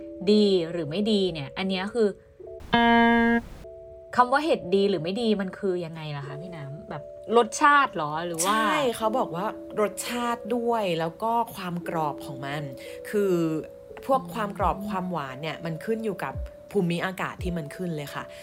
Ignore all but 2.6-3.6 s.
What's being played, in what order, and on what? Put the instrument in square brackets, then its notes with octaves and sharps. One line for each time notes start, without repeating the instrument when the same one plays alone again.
[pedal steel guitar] A#3